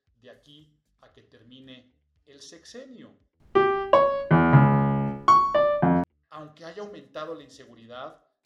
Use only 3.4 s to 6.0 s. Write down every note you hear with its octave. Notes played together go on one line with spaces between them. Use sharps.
G4
C#5
E2
C#2
C#6
D5
F2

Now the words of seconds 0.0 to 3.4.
de aquí a que termine el sexenio.